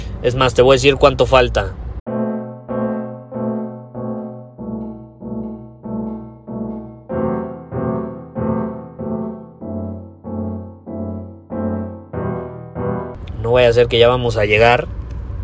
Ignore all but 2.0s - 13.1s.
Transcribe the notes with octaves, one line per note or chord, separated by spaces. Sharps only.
B2 A3 C4
B2 A3 C4
B2 A3 C4
B2 A3 C4
C2 B2 A3
C2 B2 A3
C2 B2 A3
C2 B2 A3
E2 C3 F#3 A3 C4
E2 C3 F#3 A3 C4
E2 C3 F#3 A3 C4
E2 C3 F#3 A3 C4
F#2 D3 A3 C4 E4
F#2 D3 A3 C4 E4
F#2 D3 A3 C4 E4
F#2 D3 A3 C4 E4
E2 B2 G3 B3
E2 B2 G3 B3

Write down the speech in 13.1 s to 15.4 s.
no voy a hacer que ya vamos a llegar,